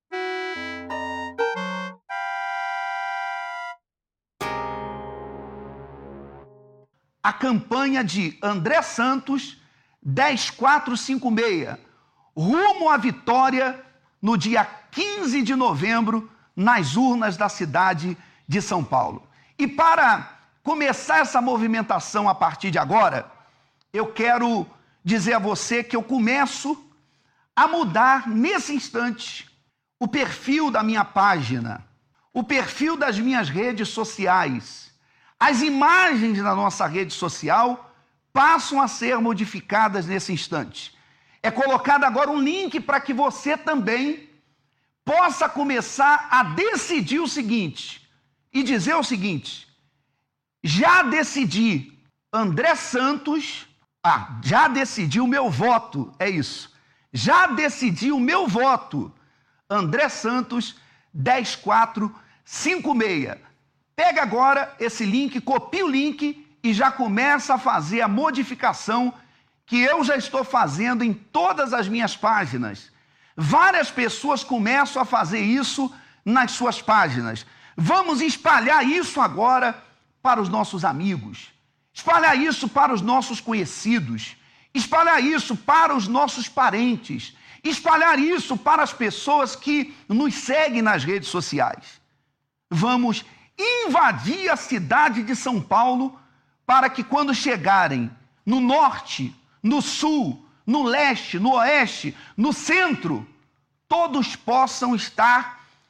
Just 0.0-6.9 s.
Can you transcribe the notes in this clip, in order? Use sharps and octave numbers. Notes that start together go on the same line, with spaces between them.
E4 F#4
F2
D5 D#5 A#5 B5
A#4 G5 A5 A#5
F#3 C5
F5 G5 B5
C#2 C3 G#3 G#4 A#4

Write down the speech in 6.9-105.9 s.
a campanha de André Santos 10456, rumo à vitória no dia 15 de novembro nas urnas da cidade de São Paulo. E para começar essa movimentação a partir de agora, eu quero dizer a você que eu começo a mudar nesse instante o perfil da minha página, o perfil das minhas redes sociais. As imagens da nossa rede social passam a ser modificadas nesse instante. É colocado agora um link para que você também possa começar a decidir o seguinte e dizer o seguinte: já decidi, André Santos, ah, já decidi o meu voto, é isso. Já decidi o meu voto, André Santos 10456. Pega agora esse link, copia o link e já começa a fazer a modificação que eu já estou fazendo em todas as minhas páginas. Várias pessoas começam a fazer isso nas suas páginas. Vamos espalhar isso agora para os nossos amigos, espalhar isso para os nossos conhecidos, espalhar isso para os nossos parentes, espalhar isso para as pessoas que nos seguem nas redes sociais. Vamos invadir a cidade de São Paulo para que quando chegarem no norte, no sul, no leste, no oeste, no centro, todos possam estar